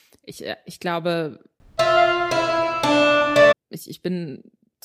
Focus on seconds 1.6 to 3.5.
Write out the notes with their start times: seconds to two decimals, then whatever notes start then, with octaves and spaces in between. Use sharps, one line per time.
1.79 F4 E5
1.97 F5
2.31 E4
2.83 D4
3.36 A3 D5